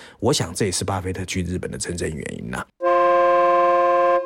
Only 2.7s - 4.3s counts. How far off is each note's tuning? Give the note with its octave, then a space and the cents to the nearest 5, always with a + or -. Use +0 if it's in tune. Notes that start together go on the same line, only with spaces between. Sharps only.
F4 +0 C5 +35